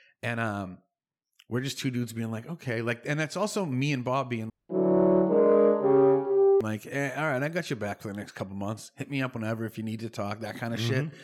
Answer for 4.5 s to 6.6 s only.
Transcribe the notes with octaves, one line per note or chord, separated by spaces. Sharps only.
D3 E3 F#3
G#3 D4 A#4
C#3 G4
G4